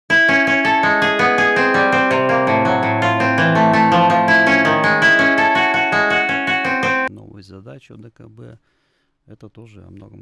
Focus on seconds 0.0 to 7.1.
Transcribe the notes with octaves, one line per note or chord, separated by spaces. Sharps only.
E4
C#4
C#4
A4
G#3
G#4
B3
G#4
C4
G3
C4
C3
A#3
A2
F#3
A2
F4
C4
E3
A3
A3
F3
F3
E4
C#4
D#3
G#3
E4
C#4
A4
F#4
F#4
G#3
F#4
C#4
F#4
C4
C4